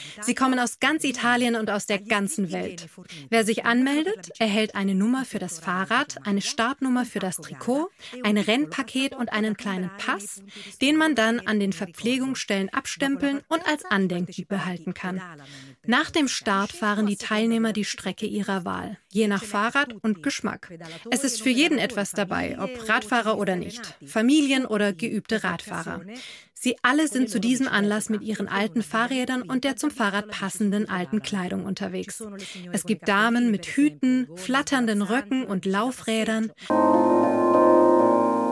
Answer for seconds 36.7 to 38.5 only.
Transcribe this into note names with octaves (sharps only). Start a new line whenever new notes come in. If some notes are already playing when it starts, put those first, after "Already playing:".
Already playing: A2 A3 C4 D#4
F4
A#2
F4
F3 D#4
A#2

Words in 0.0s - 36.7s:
Sie kommen aus ganz Italien und aus der ganzen Welt. Wer sich anmeldet, erhält eine Nummer für das Fahrrad, eine Startnummer für das Trikot, ein Rennpaket und einen kleinen Pass, den man dann an den Verpflegungsstellen abstempeln und als Andenken behalten kann. Nach dem Start fahren die Teilnehmer die Strecke ihrer Wahl, je nach Fahrrad und Geschmack. Es ist für jeden etwas dabei, ob Radfahrer oder nicht, Familien oder geübte Radfahrer. Sie alle sind zu diesem Anlass mit ihren alten Fahrrädern und der zum Fahrrad passenden alten Kleidung unterwegs. Es gibt Damen mit Hüten, flatternden Röcken und Laufrädern,